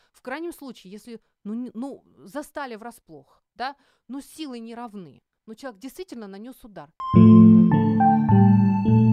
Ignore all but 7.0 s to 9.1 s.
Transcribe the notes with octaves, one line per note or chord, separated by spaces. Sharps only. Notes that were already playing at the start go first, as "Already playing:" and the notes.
Already playing: C6
A2 F3 A3
D3 A3 A5
G5
A2 G3 A5
A#2 A3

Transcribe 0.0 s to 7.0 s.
В крайнем случае, если ну, ну, застали врасплох, да, но силы не равны, но человек действительно нанес удар.